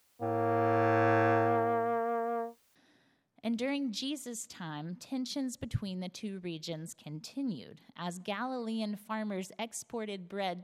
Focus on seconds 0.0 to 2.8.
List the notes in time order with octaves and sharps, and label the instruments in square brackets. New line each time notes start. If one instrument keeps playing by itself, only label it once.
[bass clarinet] A2 [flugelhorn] A#3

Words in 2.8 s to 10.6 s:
And during Jesus' time, tensions between the two regions continued as Galilean farmers exported bread